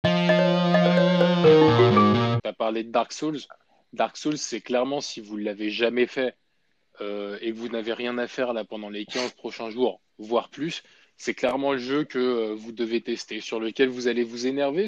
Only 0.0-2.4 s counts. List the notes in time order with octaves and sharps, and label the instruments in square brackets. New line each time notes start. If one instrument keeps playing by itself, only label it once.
[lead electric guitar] F3 [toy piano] D#5
[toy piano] D#5
C#5
D#5
C5
C#5
C5
[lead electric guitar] D#3 [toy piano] A#4
[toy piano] D#4
[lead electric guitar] A#2
[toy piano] F#4
[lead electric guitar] G#2
[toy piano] G#4
[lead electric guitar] A#2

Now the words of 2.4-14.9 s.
Tu as parlé de Dark Souls. Dark Souls, c'est clairement si vous ne l'avez jamais fait euh, et que vous n'avez rien à faire là pendant les 15 prochains jours, voire plus, c'est clairement le jeu que euh, vous devez tester, sur lequel vous allez vous énerver,